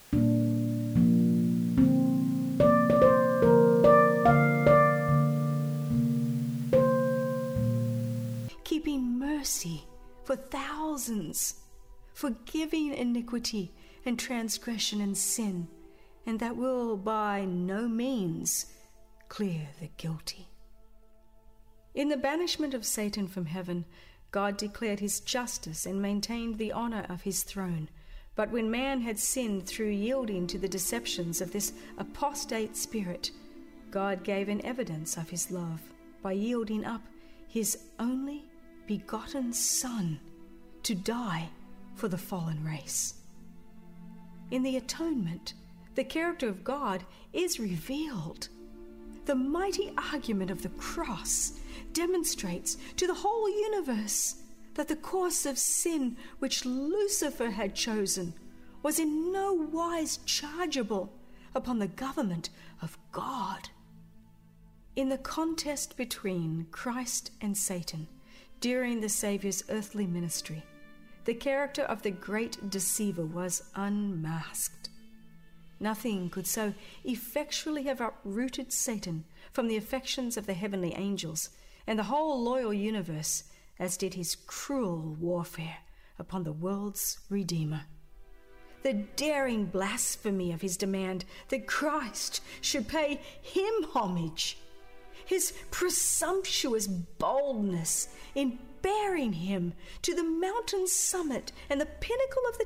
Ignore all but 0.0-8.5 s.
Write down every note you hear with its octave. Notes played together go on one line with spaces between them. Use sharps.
A#2 G3 A#3 D4
C3 F3 A#3
D3 G3 A#3 C4
C3 F3 A#3 D5
D5
C5
D3 F3 A#3 A#4
D5
D3 A#3 F5
D5
D3 A#3
C3 A#3
D3 F3 A#3 C5
A#2 G3 A#3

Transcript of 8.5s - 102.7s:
keeping mercy for thousands, forgiving iniquity and transgression and sin, and that will by no means clear the guilty. In the banishment of Satan from heaven, God declared his justice and maintained the honor of his throne. But when man had sinned through yielding to the deceptions of this apostate spirit, God gave an evidence of his love by yielding up his only begotten Son to die for the fallen race. In the atonement, the character of God is revealed. The mighty argument of the cross demonstrates to the whole universe that the course of sin which Lucifer had chosen was in no wise chargeable upon the government of God. In the contest between Christ and Satan during the Saviour's earthly ministry, the character of the great deceiver was unmasked. Nothing could so effectually have uprooted Satan from the affections of the heavenly angels and the whole loyal universe as did his cruel warfare upon the world's Redeemer. The daring blasphemy of his demand that Christ should pay him homage, his presumptuous boldness in bearing him to the mountain summit and the pinnacle of the